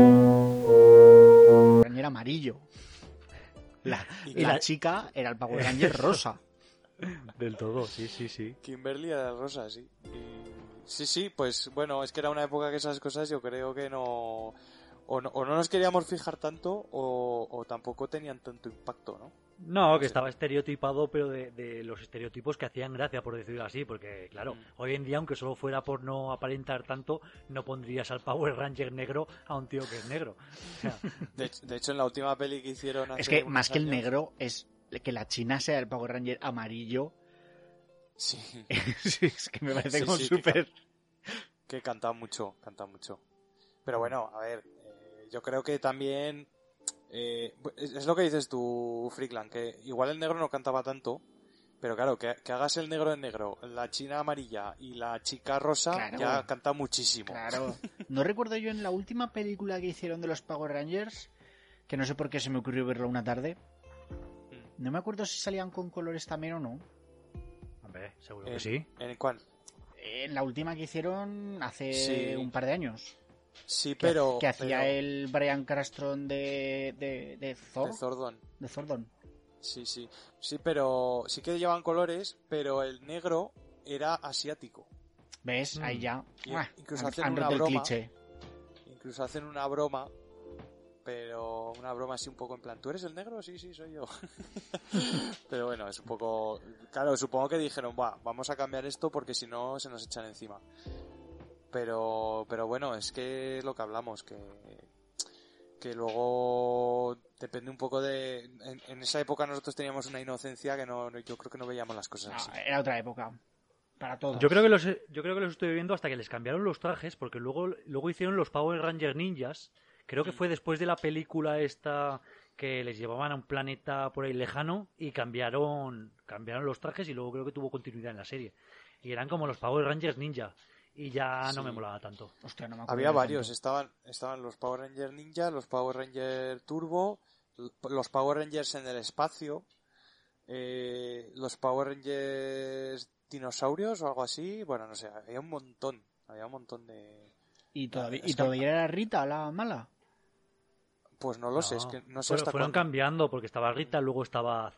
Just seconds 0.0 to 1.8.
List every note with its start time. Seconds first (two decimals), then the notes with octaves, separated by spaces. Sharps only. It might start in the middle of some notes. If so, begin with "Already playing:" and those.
Already playing: B2 B3
0.65 A#2 A#4
1.47 A#2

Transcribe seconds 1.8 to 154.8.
Ranger amarillo. La, Y la la- chica era el Power Ranger rosa. Del todo, sí, sí, sí. Kimberly era rosa, sí. Y- Sí, sí, pues bueno, es que era una época que esas cosas yo creo que no... O no, o no nos queríamos fijar tanto o, o tampoco tenían tanto impacto, ¿no? No, que Sí. estaba estereotipado, pero de, de los estereotipos que hacían gracia, por decirlo así, porque claro, Mm. hoy en día, aunque solo fuera por no aparentar tanto, no pondrías al Power Ranger negro a un tío que es negro. O sea, De, de hecho, en la última peli que hicieron hace Es que más que el negro es que la china sea el Power Ranger amarillo. Sí, Sí, es que me parece Sí, como sí, que súper... que canta mucho, canta mucho. Pero bueno, a ver, yo creo que también... eh, es, lo que dices tú, Freakland, que igual el negro no cantaba tanto, pero claro, que, que hagas el negro en negro, la china amarilla y la chica rosa, Claro. ya canta muchísimo. Claro. No recuerdo yo en la última película que hicieron de los Power Rangers, que no sé por qué se me ocurrió verlo una tarde. Mm. No me acuerdo si salían con colores también o no. hombre, seguro ¿En, que sí. ¿En cuál? En la última que hicieron hace Sí. un par de años. Sí, Que, pero... que hacía pero- el Brian Crastron de, de, de Thor. de Zordon. De Zordon. Sí, sí. Sí, pero sí que llevan colores, pero el negro era asiático. ¿Ves? Mm. Ahí ya. Y- Ah, incluso hacen una broma. cliché. Incluso hacen una broma, pero una broma así un poco en plan, ¿tú eres el negro? Sí, sí, soy yo. pero bueno, es un poco... Claro, supongo que dijeron, va, vamos a cambiar esto porque si no se nos echan encima. Pero, pero bueno, es que es lo que hablamos, que, que luego depende un poco de... En, en esa época nosotros teníamos una inocencia que no, no- yo creo que no veíamos las cosas así. Era otra época. Para todos. Yo creo que los yo creo que los estoy viendo hasta que les cambiaron los trajes porque luego luego hicieron los Power Ranger Ninjas. Creo que fue después de la película esta que les llevaban a un planeta por ahí lejano y cambiaron cambiaron los trajes y luego creo que tuvo continuidad en la serie. Y eran como los Power Rangers Ninja. Y ya no me molaba tanto. Hostia, no me Había varios, tanto. estaban, estaban los Power Rangers Ninja, los Power Rangers Turbo, los Power Rangers en el espacio, eh, los Power Rangers dinosaurios o algo así, bueno, no sé, había un montón, había un montón de... ¿Y todavía, ¿y que- todavía era Rita la mala? Pues no lo sé, es que no sé Fueron- hasta fueron cuándo. cambiando porque estaba Rita, luego estaba